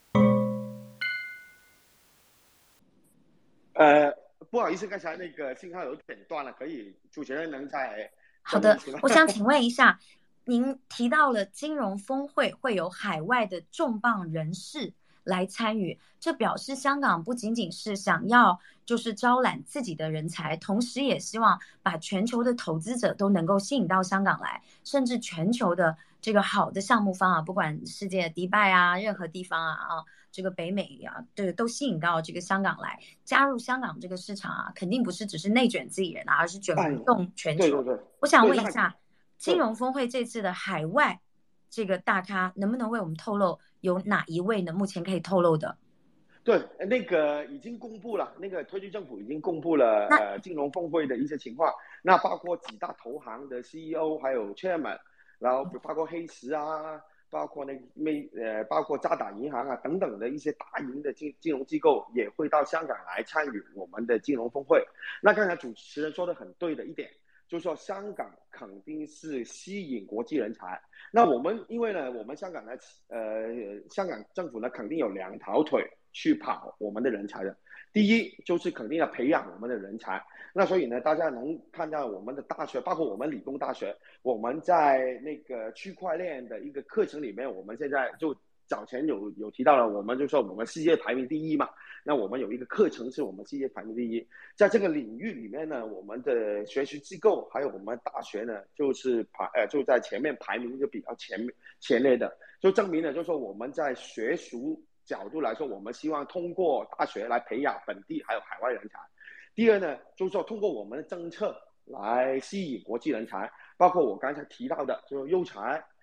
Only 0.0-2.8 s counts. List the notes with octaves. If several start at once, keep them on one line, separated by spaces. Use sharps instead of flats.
B2 G#3 C5 D5 B5 C#6
F#6 C7